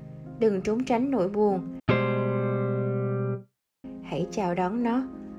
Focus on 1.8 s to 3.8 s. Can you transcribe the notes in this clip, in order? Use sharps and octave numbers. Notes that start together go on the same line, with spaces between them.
B2 G3 G#3 C5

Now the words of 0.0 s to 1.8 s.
Đừng trốn tránh nỗi buồn,